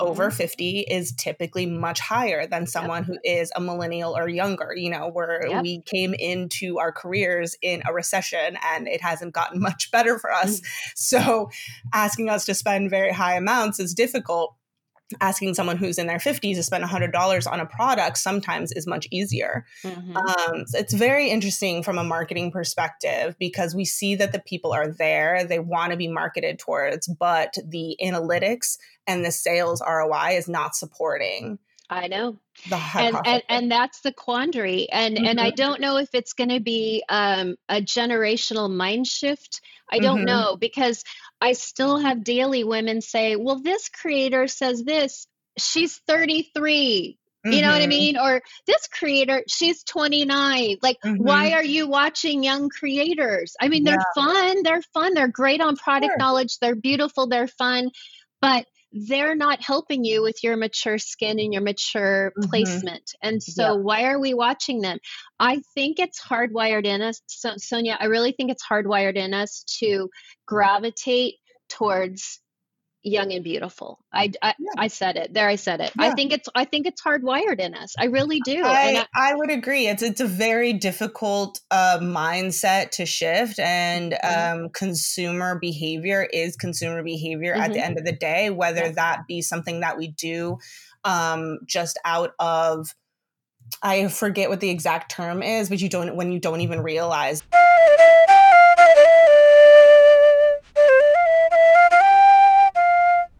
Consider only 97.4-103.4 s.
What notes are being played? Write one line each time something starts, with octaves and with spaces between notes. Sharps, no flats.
F5
E5
D5
E5
G5
F5
F5
E5
D5
E5
D5
D5
C5
D5
F5
E5
F5
E5
F5
F5
G5
F5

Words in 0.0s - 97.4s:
over 50 is typically much higher than someone yep. who is a millennial or younger, you know, where yep. we came into our careers in a recession and it hasn't gotten much better for us. Mm-hmm. So asking us to spend very high amounts is difficult asking someone who's in their 50s to spend $100 on a product sometimes is much easier. Mm-hmm. Um, so it's very interesting from a marketing perspective because we see that the people are there, they want to be marketed towards, but the analytics and the sales ROI is not supporting. I know. And, and, and that's the quandary and mm-hmm. and I mm-hmm. don't know if it's going to be um, a generational mind shift. I don't mm-hmm. know because I still have daily women say, "Well, this creator says this. She's 33." Mm-hmm. You know what I mm-hmm. mean? Or this creator, she's 29. Like, why mm-hmm. are you watching young creators? I mean, they're fun. They're fun. They're great on product sure. knowledge. They're beautiful. They're fun. But they're not helping you with your mature skin and your mature mm-hmm. placement. And so, yeah. why are we watching them? I think it's hardwired in us. So, Sonia, I really think it's hardwired in us to gravitate towards young and beautiful. I, I, yeah. I said it there. I said it. Yeah. I think it's I think it's hardwired in us. I really do. I, I, I, would agree. It's it's a very difficult uh, mindset to shift, and mm-hmm. um, consumer behavior is consumer behavior mm-hmm. at the mm-hmm. end of the day. Whether yeah. that be something that we do um, just out of I forget what the exact term is, but you don't when you don't even realize